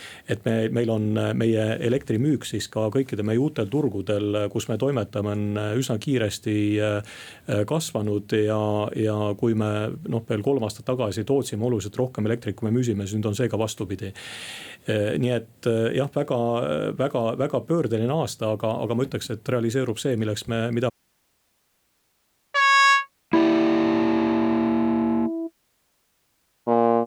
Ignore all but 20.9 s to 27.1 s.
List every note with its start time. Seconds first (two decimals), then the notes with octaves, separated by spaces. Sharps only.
22.56 C#5
23.33 A#3 E4 G4 D5
26.67 A#2